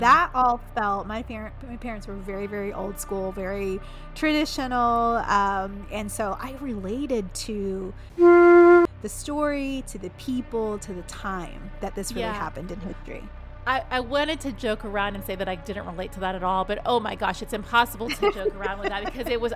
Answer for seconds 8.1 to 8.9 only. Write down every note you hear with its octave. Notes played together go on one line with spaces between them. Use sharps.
F4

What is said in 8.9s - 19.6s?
the story, to the people, to the time that this really yeah. happened in history. I, I, wanted to joke around and say that I didn't relate to that at all, but oh my gosh, it's impossible to joke around with that because it was.